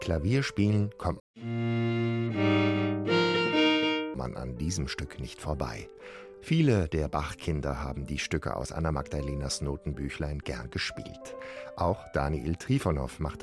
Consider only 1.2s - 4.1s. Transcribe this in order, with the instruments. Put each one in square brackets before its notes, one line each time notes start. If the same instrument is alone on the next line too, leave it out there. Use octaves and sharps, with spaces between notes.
[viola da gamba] A#2 F4
G#2 G3 D#4
F3 A#4
D#4 A#4